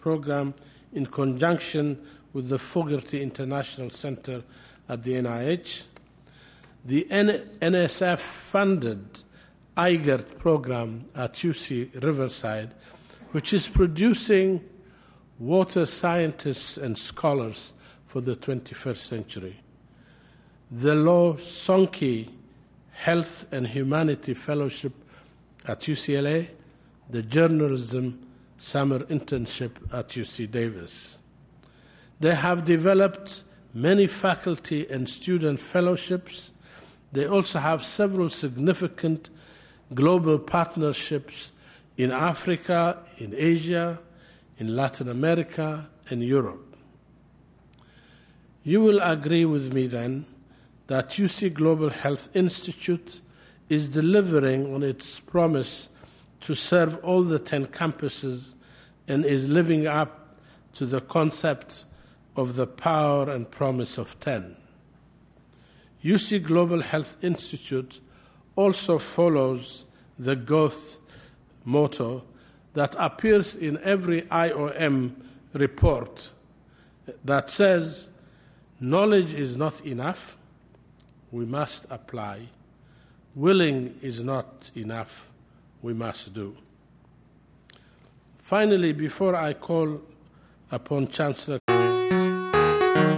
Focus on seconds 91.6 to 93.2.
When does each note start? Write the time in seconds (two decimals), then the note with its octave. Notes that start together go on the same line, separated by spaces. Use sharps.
91.68 A#2 F#4
92.11 F#3
92.53 D#2 G#4
92.81 F#4
92.95 D#3 F#3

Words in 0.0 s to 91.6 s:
program in conjunction with the Fogarty International Center at the NIH. The NSF funded IGERT program at UC Riverside, which is producing water scientists and scholars for the 21st century. The Lo Sonky Health and Humanity Fellowship at UCLA, the Journalism Summer Internship at UC Davis. They have developed many faculty and student fellowships. They also have several significant global partnerships in Africa, in Asia, in Latin America, and Europe. You will agree with me then that UC Global Health Institute is delivering on its promise to serve all the 10 campuses and is living up to the concept of the power and promise of 10. UC Global Health Institute also follows the growth motto that appears in every IOM report that says knowledge is not enough, we must apply. Willing is not enough, we must do. Finally, before I call upon Chancellor